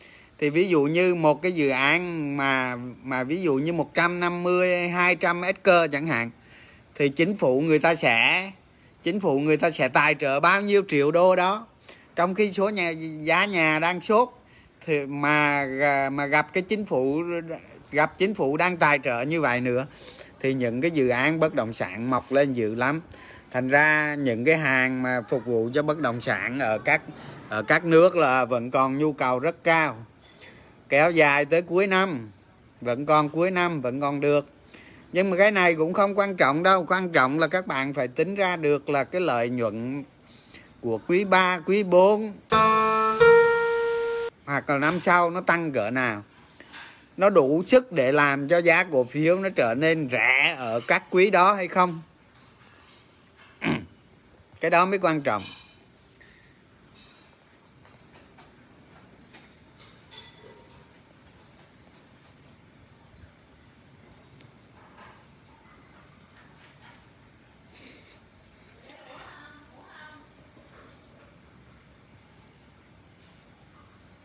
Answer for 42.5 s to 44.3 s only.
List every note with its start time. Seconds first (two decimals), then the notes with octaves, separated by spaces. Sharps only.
42.52 A3
43.20 A#4